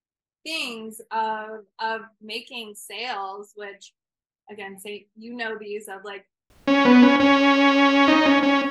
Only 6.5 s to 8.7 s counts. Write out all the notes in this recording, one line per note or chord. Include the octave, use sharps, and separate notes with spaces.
C#4
B3
C#4
C#4
D#4
C#4
C#4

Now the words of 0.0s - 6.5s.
things of of making sales which again say you know these of like